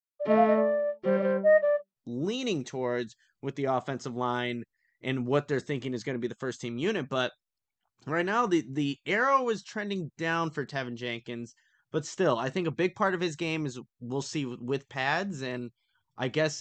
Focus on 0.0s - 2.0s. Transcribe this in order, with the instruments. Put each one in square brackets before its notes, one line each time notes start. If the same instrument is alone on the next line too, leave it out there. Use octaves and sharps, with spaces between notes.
[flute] D5
[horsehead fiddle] A3 [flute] D#5
[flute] F5
D#5
D5
[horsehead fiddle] G3 [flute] C5
[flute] D5
C5
D#5
D5